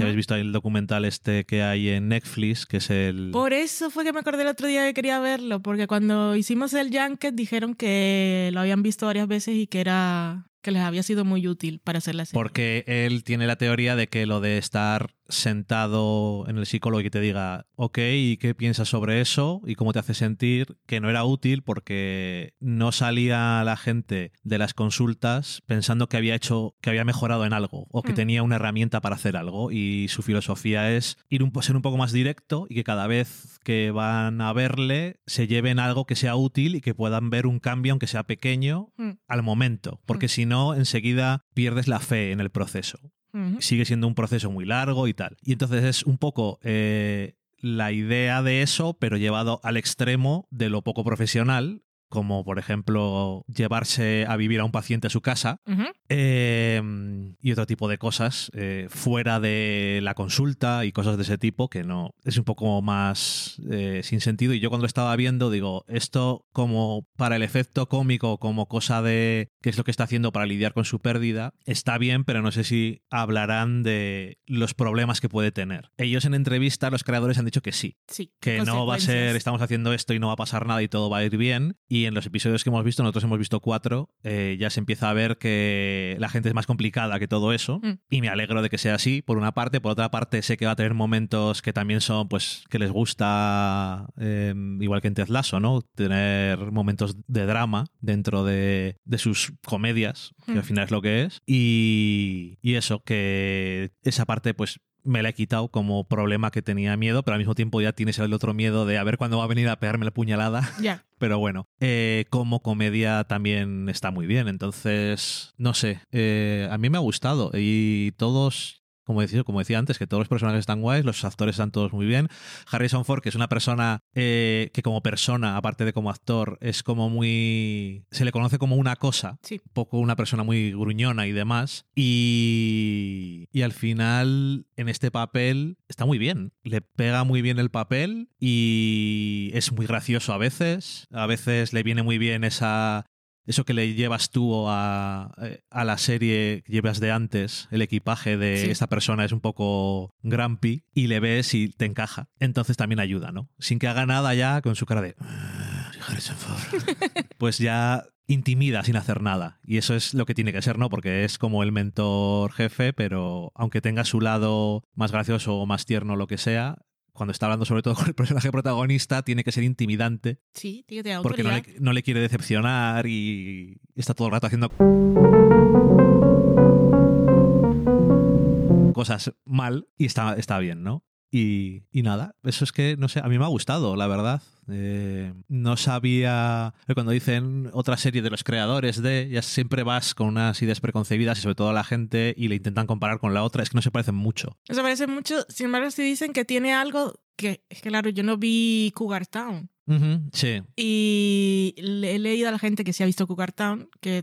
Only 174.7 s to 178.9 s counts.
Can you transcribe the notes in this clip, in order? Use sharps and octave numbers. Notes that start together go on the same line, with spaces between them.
D2 G3 G4
C#3 F#3 A4
A#4
A3 A4
D2 A#3 A#4
B3 B4
C#3 F#3
C4 C5
D2 C#4 C#5
C#3 F#3 B3 B4
D2 C#4 C#5
C#3 F#3 C4 C5
D2 A#3 A#4
B3 B4
C3 F3
C#4 C#5
D2
C3 F3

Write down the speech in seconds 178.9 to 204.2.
cosas mal y está, está bien, ¿no? Y, y nada, eso es que, no sé, a mí me ha gustado, la verdad. Eh, no sabía, cuando dicen otra serie de los creadores de, ya siempre vas con unas ideas preconcebidas y sobre todo la gente y le intentan comparar con la otra, es que no se parecen mucho. No se parece mucho, sin embargo, si dicen que tiene algo que claro, yo no vi Cougar Town. Sí, Y le he leído a la gente que se ha visto Cougar Town, que